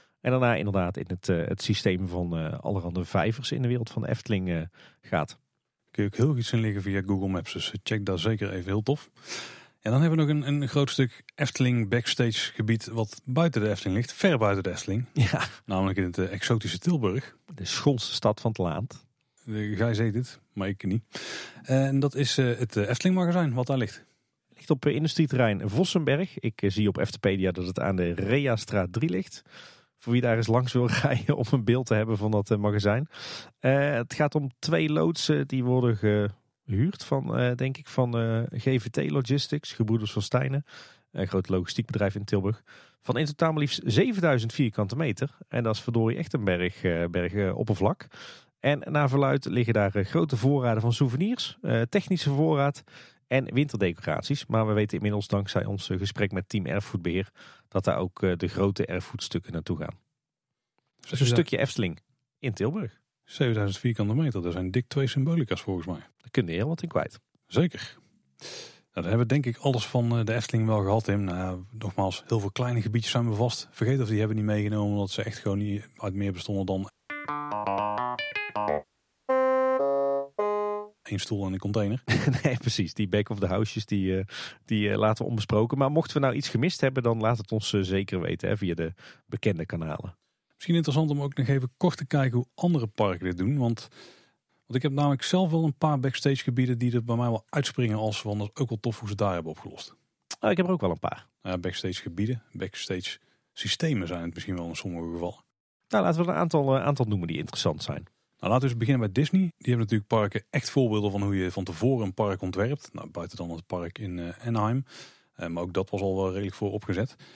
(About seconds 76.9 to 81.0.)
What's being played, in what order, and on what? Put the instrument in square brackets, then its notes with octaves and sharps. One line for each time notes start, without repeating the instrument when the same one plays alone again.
[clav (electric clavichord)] D4
D3
G#2
G2
G#2
B2
D5
G#4
G#2
D2
[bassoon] C4
C#3
G#3